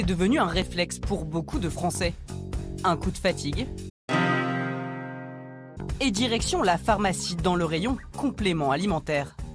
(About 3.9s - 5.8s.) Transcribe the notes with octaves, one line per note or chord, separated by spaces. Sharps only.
C3 D#3 F3